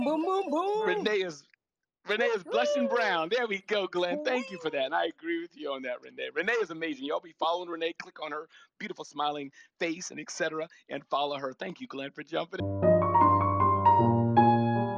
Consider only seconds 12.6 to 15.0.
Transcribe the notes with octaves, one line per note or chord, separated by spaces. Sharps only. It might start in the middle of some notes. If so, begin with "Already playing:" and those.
Already playing: G2
F3 D#5
C#6
A#5
G2 C6
C#6
G3 C6
A#5
A#2
A#2 G#5
G3